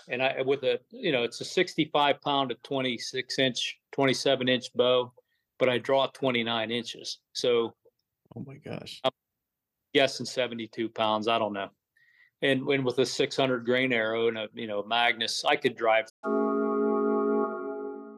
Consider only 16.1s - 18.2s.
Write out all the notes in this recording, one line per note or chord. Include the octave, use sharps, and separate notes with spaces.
A3 C#4 F#4 G#4 A#4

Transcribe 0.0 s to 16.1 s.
And I with a you know it's a 65 pound to 26 inch 27 inch bow but I draw 29 inches. So oh my gosh. I'm guessing 72 pounds. I don't know and when with a 600 grain arrow and a you know Magnus I could drive